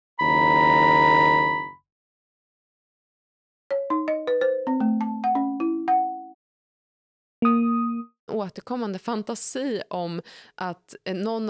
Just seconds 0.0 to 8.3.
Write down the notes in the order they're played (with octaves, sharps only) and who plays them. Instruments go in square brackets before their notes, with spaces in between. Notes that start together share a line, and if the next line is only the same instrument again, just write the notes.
[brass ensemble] F#1 D#2 A#5 [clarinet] B5
[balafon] C#5
D#4
D#5
B4
C5
C4
A3
A5
F#5
C#4
E4
F#5
[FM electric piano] A#3 D#6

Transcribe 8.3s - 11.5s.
återkommande fantasi om att eh, någon